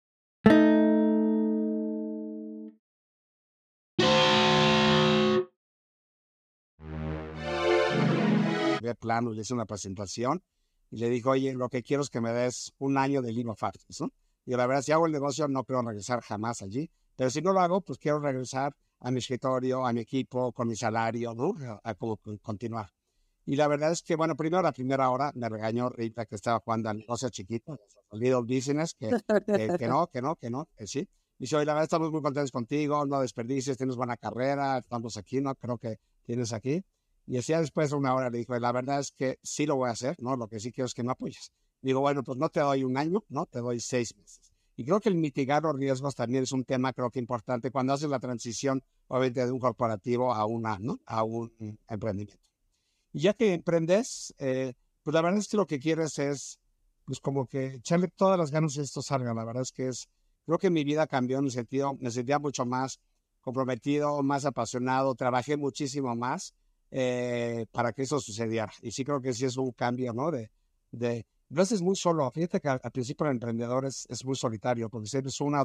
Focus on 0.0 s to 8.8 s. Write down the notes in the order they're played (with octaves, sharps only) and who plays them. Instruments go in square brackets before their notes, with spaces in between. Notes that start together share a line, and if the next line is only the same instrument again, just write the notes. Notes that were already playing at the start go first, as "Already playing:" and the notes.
[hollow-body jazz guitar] A3 D#4
[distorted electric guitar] F#4 C5
[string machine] D#2
F4 A4 C5 D5 F#5
C#3 E3 G#3 A#3
E4 G#4 D#5 E5 F#5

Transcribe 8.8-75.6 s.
di plano, le hice una presentación y le dijo, oye, lo que quiero es que me des un año de Lima Factors, ¿no? Y la verdad, si hago el negocio, no quiero regresar jamás allí, pero si no lo hago, pues quiero regresar a mi escritorio, a mi equipo, con mi salario, ¿no? A, como continuar. Y la verdad es que, bueno, primero la primera hora me regañó Rita que estaba jugando al negocio chiquito, Little Business, que, que, no, que no, que no, que sí. Dice, la verdad estamos muy contentos contigo, no desperdicies, tienes buena carrera, estamos aquí, ¿no? Creo que tienes aquí. Y decía después de una hora, le dijo, la verdad es que sí lo voy a hacer, ¿no? Lo que sí quiero es que me apoyes. Digo, bueno, pues no te doy un año, ¿no? Te doy seis meses. Y creo que el mitigar los riesgos también es un tema, creo que importante cuando haces la transición, obviamente, de un corporativo a, una, ¿no? a un emprendimiento. Y ya que emprendes, eh, pues la verdad es que lo que quieres es, pues como que echarle todas las ganas y esto salga. La verdad es que es, creo que mi vida cambió en el sentido, me sentía mucho más comprometido, más apasionado, trabajé muchísimo más eh, para que eso sucediera. Y sí creo que sí es un cambio, ¿no? De, de no es muy solo. Fíjate que al, principio el emprendedor es, es, muy solitario, porque si eres una o